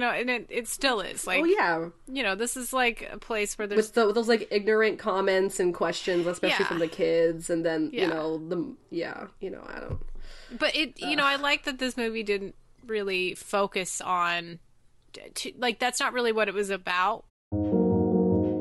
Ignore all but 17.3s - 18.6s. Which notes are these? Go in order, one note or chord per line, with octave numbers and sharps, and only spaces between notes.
G#2
F#3 A#3
G#2
F#3 A#3
G#2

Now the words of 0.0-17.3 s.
know, and it it still is. Like, Oh yeah, you know, this is like a place where there's with, the, with those like ignorant comments and questions, especially Yeah. from the kids, and then Yeah. you know the yeah, you know I don't. But it, you know, I like that this movie didn't really focus on, to, like, that's not really what it was about.